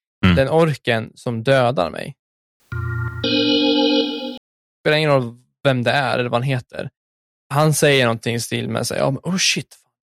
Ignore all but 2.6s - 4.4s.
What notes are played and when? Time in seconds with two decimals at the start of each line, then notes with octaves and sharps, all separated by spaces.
2.72 F2 A#2
3.24 B3 D4 A#4 C5 G#5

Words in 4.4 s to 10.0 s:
spelar ingen roll vem det är eller vad han heter, han säger någonting i stil med sig, ja, men, oh shit,